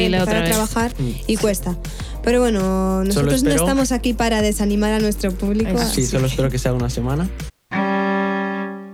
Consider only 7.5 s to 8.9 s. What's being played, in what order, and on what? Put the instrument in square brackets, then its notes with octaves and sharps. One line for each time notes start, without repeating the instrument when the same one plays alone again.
[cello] G3 C#4